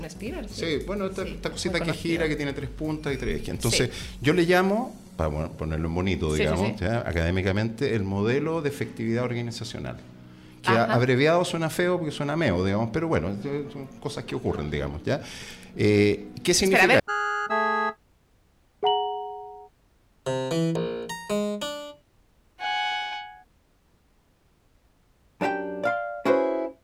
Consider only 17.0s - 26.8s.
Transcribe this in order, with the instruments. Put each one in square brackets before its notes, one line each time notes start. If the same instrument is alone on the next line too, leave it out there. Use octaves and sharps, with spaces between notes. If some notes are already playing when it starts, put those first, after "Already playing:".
[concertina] G#4 F6 F#6
A3 G#4 E5 E6
[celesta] G#4 F#5 A#5 F#7
[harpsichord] C3
E3
A#1
A#5
G#3
D4
[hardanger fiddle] F#5 G#5
[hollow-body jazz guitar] F#2 D4 F#4 G4 G5
D5 F5 C6
C#4 E4 F#4 G#4 B4 C5